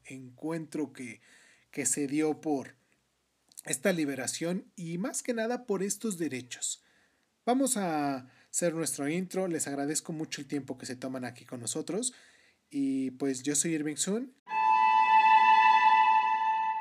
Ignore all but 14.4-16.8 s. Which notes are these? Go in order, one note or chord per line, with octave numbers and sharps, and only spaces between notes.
A5 B5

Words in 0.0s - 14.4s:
encuentro que, que se dio por esta liberación y más que nada por estos derechos. Vamos a hacer nuestro intro, les agradezco mucho el tiempo que se toman aquí con nosotros. Y pues yo soy Irving Sun,